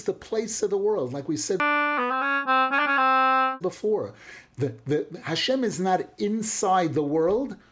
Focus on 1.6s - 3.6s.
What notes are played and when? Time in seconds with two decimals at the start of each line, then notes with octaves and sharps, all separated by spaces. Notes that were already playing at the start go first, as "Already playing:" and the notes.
Already playing: D4
1.98 B3
2.11 C4
2.21 C#4
2.47 C4
2.72 C#4
2.79 D4
2.87 C#4
2.97 C4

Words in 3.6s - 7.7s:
before. The, the, Hashem is not inside the world.